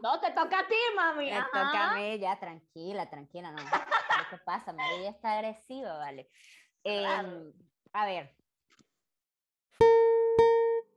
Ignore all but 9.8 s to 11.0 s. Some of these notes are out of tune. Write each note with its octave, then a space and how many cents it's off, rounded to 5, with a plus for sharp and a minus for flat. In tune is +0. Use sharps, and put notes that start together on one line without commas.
A#4 -35
A#4 -25